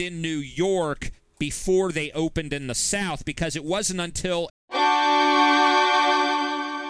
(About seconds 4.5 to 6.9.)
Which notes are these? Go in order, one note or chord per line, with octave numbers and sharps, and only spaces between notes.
D4 F#4 C#6 D6 G6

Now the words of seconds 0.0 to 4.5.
in New York before they opened in the South, because it wasn't until